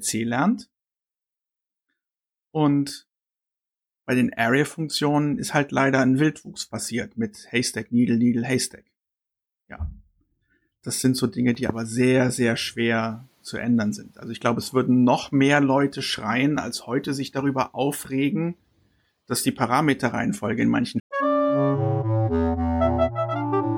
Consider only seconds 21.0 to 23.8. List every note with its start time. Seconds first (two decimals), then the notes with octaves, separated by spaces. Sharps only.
21.13 C#5
21.22 C#4 D5
21.49 C#3
21.76 A2
22.02 A2
22.28 E2
22.55 E2
22.81 A#2 E5
22.99 E5
23.08 A#2
23.16 E5
23.29 E5
23.34 D4 F5
23.52 G4
23.61 A2